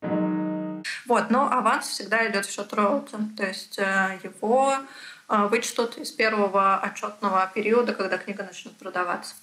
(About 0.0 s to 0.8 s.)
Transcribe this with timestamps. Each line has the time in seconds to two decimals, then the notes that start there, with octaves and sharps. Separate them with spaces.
0.02 D#3 F#3 G#3 D#4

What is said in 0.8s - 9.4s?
Вот. Но аванс всегда идет в счет роута. То есть э, его вычтут из первого отчетного периода, когда книга начнет продаваться.